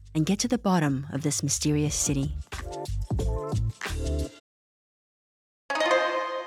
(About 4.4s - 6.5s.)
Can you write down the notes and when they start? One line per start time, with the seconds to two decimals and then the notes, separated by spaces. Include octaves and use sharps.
5.70 C#4
5.75 D#4
5.80 D#5
5.85 F4
5.91 C5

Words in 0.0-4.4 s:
and get to the bottom of this mysterious city.